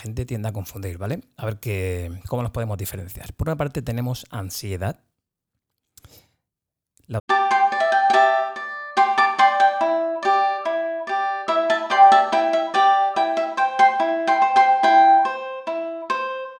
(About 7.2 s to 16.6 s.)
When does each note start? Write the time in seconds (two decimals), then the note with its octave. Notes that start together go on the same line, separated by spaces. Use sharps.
7.29 G4 A5 D6
7.51 G5 C6
7.72 D5
7.80 E5
7.92 G5
8.10 G5
8.13 G4 E5 A5
8.56 D5
8.97 G4 G5 C6
9.18 A5 D6
9.38 D5 G5 C6
9.60 G5
9.81 E4
10.23 G4 D5
10.65 E4
11.07 G4 D5
11.48 E4 E5
11.70 E5 A5
11.90 G4 D5 G5 C6
12.12 E5 A5
12.32 E4 G5
12.53 E5
12.74 G4 D5 G5
13.16 E4 G5
13.37 E5
13.57 C5 G5
13.79 G5 C6
14.00 E4
14.27 G5 C6
14.42 C5
14.56 G5 C6
14.83 E4 G5 C6
15.25 C5
15.67 E4
16.10 C5